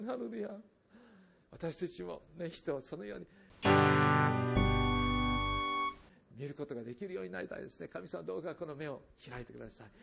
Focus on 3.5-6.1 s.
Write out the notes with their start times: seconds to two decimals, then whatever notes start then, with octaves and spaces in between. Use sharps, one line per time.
3.65 G2 B2 D3 B3 D4 G4 C#5
4.56 G1 C#6